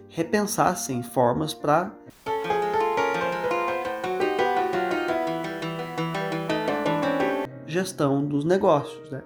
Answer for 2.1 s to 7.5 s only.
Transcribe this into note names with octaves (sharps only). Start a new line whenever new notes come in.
C#4 A4
F3
G#4
G#3
A4
F4
C#4 A#4
F3
C5
G#3
B4
F4
B3 C5
A2 C5
F#3 F#4
D#4 G4
B3 G4
A2 F#4
F#3 F4
D#4 F4
B3 E4
E3
G3
E3
B3
E3
G3
E3
A3 D#4
G#2 D4
E3 D4
C4 C#4
A3 G4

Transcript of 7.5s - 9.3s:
gestão dos negócios, né?